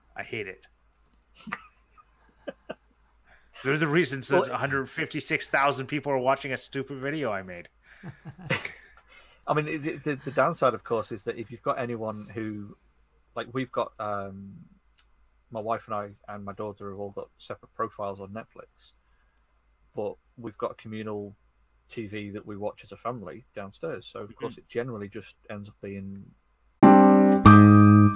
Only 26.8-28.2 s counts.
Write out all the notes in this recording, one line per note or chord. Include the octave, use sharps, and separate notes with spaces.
G3 C4 D4
G#2 D6 D#6 G6